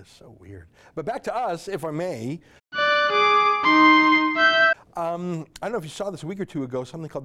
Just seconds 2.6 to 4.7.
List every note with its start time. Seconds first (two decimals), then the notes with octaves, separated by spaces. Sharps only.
2.75 D5 F#6
3.11 G#4 D6
3.64 D#4 C6
4.36 E5 G6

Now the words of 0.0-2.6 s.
It's so weird. But back to us, if I may.